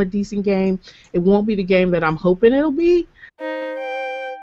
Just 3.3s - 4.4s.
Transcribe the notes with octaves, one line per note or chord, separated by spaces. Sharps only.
D#4 C5
G5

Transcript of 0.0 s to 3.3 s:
a decent game. It won't be the game that I'm hoping it'll be,